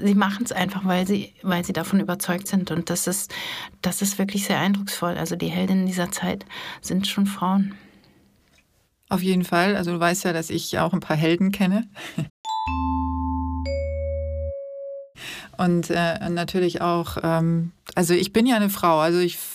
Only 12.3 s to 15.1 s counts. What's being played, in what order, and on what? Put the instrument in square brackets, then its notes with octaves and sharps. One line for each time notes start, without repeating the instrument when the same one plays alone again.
[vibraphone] A5 B5
[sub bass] D#2 [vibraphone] C4 A5
[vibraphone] C#5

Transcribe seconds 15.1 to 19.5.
Und äh, natürlich auch, ähm, also ich bin ja eine Frau, also ich